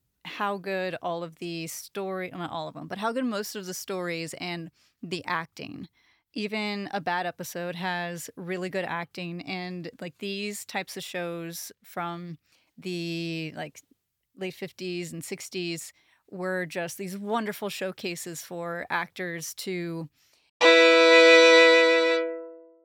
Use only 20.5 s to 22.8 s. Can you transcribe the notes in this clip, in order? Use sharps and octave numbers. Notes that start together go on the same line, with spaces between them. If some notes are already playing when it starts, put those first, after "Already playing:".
E4 B4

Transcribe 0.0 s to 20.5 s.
how good all of the story, not all of them, but how good most of the stories and the acting. Even a bad episode has really good acting, and like these types of shows from the like late 50s and 60s were just these wonderful showcases for actors to